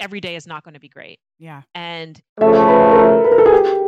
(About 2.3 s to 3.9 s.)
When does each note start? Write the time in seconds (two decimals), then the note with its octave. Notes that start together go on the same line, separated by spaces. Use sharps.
2.41 C#3 F3 A3 E5
2.68 B4
2.91 A#4
2.97 A4
3.24 B4
3.31 A#4
3.38 A4
3.46 G#4
3.52 G4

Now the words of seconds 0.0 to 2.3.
every day is not going to be great. Yeah. And